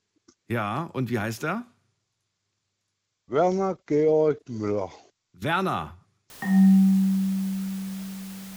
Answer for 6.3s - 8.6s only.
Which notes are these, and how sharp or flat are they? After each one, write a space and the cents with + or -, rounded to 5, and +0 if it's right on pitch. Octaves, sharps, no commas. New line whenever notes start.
G3 -35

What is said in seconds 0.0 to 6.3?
Ja, und wie heißt er? Werner Georg Müller. Werner.